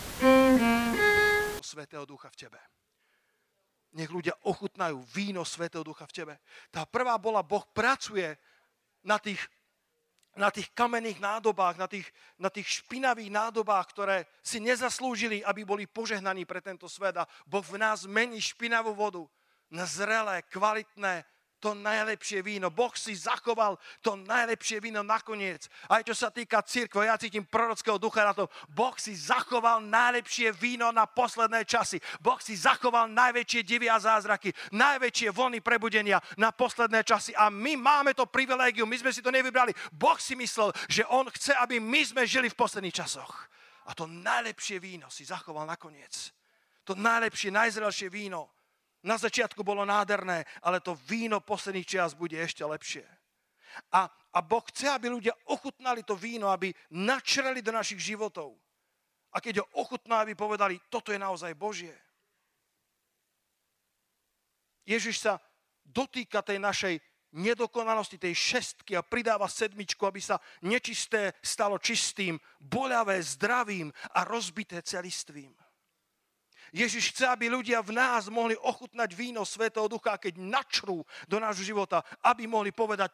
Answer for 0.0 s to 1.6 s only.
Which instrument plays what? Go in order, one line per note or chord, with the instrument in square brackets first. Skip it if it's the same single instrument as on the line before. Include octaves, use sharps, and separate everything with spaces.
[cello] C4
A#3
G#4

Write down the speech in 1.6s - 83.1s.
Svetého Ducha v tebe. Nech ľudia ochutnajú víno Svetého Ducha v tebe. Tá prvá bola, Boh pracuje na tých, na tých kamenných nádobách, na tých, na tých špinavých nádobách, ktoré si nezaslúžili, aby boli požehnaní pre tento svet. A Boh v nás mení špinavú vodu na zrelé, kvalitné, to najlepšie víno. Boh si zachoval to najlepšie víno nakoniec. Aj čo sa týka církve, ja cítim prorockého ducha na to. Boh si zachoval najlepšie víno na posledné časy. Boh si zachoval najväčšie divy a zázraky, najväčšie vlny prebudenia na posledné časy. A my máme to privilégium, my sme si to nevybrali. Boh si myslel, že On chce, aby my sme žili v posledných časoch. A to najlepšie víno si zachoval nakoniec. To najlepšie, najzrelšie víno na začiatku bolo nádherné, ale to víno posledných čias bude ešte lepšie. A, a Boh chce, aby ľudia ochutnali to víno, aby načreli do našich životov. A keď ho ochutná, aby povedali, toto je naozaj Božie. Ježiš sa dotýka tej našej nedokonalosti, tej šestky a pridáva sedmičku, aby sa nečisté stalo čistým, boľavé zdravým a rozbité celistvým. Ježiš chce, aby ľudia v nás mohli ochutnať víno Svetého Ducha, keď načrú do nášho života, aby mohli povedať,